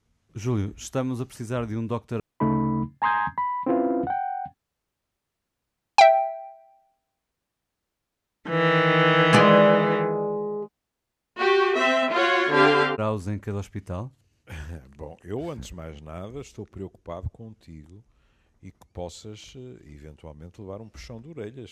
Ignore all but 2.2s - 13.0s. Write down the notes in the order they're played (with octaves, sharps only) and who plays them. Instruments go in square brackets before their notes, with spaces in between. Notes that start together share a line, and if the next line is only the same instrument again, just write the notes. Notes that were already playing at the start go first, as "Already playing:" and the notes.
[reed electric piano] D2 C#3 A3 D#4 B5
G#5 A#5 C6 D#6 G6 G#6
B5
C4 C#4 E4 F4 B4 F5
F#5 G5
[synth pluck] E5 G5
[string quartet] D#3 E3
[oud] G#3 F4 D5
[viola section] F#4 G4
C4 E5
F4 F#4 C#5 F#5
D3 C4 G4 F5